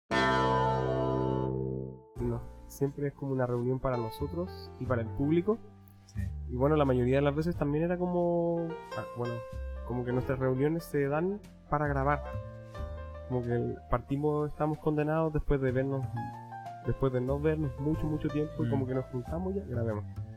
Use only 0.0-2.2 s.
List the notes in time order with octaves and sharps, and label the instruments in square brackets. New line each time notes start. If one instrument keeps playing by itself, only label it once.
[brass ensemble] C2 [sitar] A2